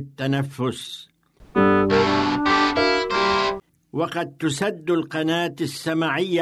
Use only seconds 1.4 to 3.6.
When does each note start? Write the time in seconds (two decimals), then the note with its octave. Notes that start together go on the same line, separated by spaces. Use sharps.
1.56 G2 G3 B3 A4
1.90 C2 B2 A3 A#4
2.05 D4
2.46 B3 G4 A4 C6 D6 B6
2.76 E4 F#4 A#4 E5 F5
3.11 G3 A#3 E4 C5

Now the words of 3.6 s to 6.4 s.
وقد تسد القناة السمعية